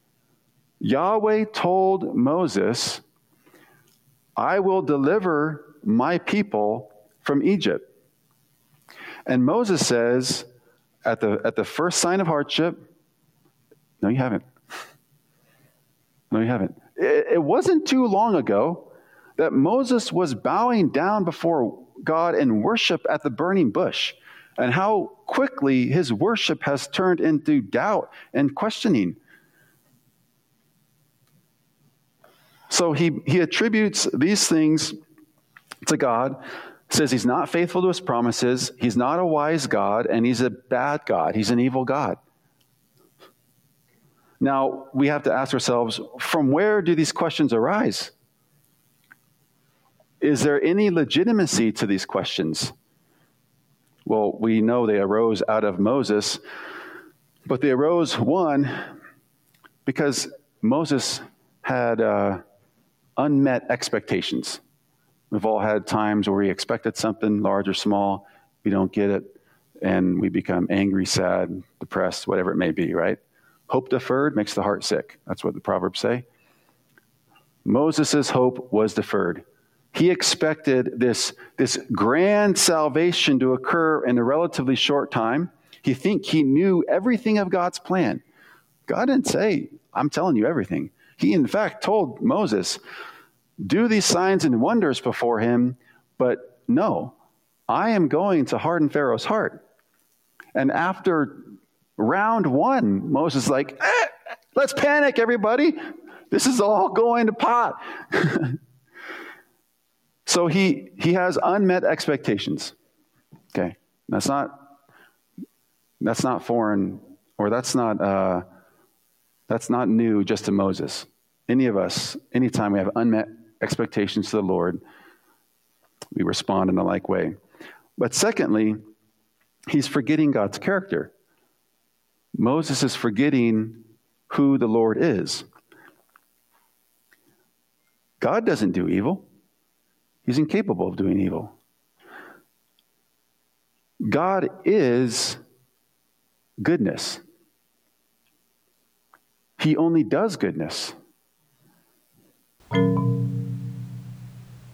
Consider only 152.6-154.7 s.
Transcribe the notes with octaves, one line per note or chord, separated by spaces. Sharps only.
A#2 D#3 F#3 C#4 A#4
B2